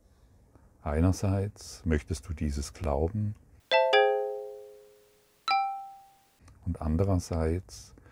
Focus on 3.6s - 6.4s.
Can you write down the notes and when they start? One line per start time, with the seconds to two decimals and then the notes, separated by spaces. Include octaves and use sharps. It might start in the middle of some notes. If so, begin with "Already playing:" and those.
3.71 C5 E5 A5
3.93 G#4 C5 G5 G#6
5.48 G5 E6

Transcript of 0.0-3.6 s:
Einerseits möchtest du dieses glauben